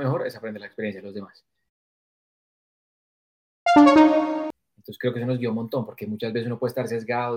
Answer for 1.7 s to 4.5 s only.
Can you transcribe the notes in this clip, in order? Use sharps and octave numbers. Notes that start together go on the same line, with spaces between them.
F5
D4
C#5
D#4